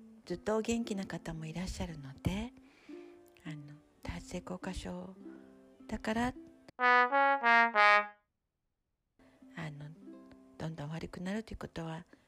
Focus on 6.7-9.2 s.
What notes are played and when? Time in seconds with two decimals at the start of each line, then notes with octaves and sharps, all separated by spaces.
6.81 B3
7.12 C#4
7.43 A#3
7.75 G#3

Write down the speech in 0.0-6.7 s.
ずっとお元気な方もいらっしゃるのであの達成効果症だから